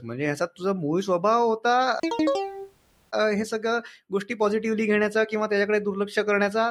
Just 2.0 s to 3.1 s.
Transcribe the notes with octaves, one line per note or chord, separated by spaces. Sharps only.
E4
A#4
D#4
C#5
G4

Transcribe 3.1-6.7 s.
हे सगळं गोष्टी पॉझिटिव्हली घेण्याचा किंवा त्याच्याकडे दुर्लक्ष करण्याचा?